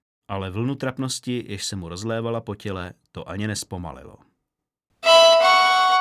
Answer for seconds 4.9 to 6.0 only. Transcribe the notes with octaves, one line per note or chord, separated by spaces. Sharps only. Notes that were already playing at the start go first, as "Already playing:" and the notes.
E5 B5
F#5 C#6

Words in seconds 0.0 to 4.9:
ale vlnu trapnosti, jež se mu rozlévala po těle, to ani nespomalilo.